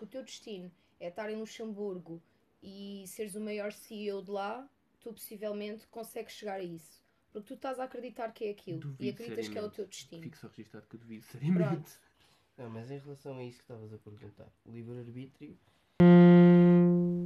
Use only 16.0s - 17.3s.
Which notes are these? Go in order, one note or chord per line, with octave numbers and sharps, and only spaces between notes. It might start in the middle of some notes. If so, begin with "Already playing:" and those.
Already playing: F3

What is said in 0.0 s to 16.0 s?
o teu destino é estar em Luxemburgo e seres o maior CEO de lá, tu possivelmente consegues chegar a isso. Porque tu estás a acreditar que é aquilo Duvido e acreditas que é o seriamente. teu destino. Fico só registado que eu duvido seriamente. Pronto. Não, mas em relação a isso que estavas a perguntar, o livre-arbítrio